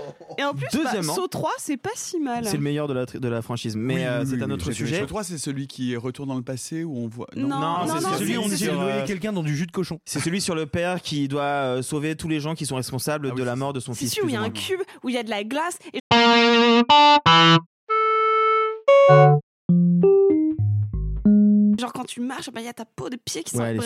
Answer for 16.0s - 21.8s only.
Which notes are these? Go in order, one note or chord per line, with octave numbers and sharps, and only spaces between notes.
A#3
D4
E3
A4
C#5
D3 F#4
F3
G4
D#4
G#2
G#1
G#3